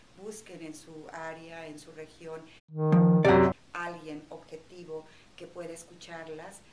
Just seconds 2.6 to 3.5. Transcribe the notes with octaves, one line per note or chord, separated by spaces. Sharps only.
D#3
F3
F#2 C3 D5 F#5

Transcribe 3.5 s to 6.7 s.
alguien objetivo que pueda escucharlas